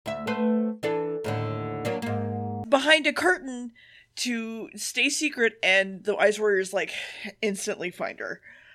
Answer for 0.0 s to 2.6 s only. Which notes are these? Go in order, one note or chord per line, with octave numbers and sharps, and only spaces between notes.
D2 E5
A3 B4 C5
E3 D4 A4
D#2 A2 D3
F#3 A#3 D4
G#2 A#3